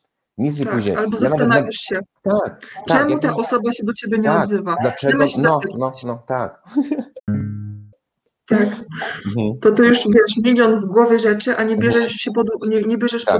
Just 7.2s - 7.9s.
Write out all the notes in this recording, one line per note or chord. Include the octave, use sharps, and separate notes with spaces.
G#2
C#3
G#2